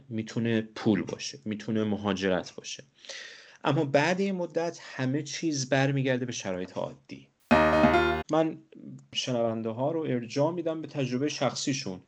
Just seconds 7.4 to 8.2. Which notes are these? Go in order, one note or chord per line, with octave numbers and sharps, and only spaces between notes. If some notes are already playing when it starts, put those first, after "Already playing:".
D#2 D#4
D#4
D#2
F4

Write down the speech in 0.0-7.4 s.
می‌تونه پول باشه. می‌تونه مهاجرت باشه. اما بعد این مدت همه چیز برمیگرده به شرایط عادی.